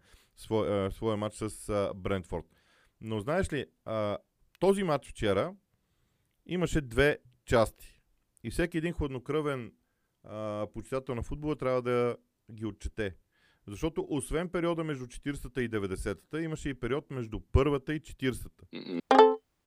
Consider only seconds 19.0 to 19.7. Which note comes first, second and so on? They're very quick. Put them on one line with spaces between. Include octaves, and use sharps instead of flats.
C4 G#4 A4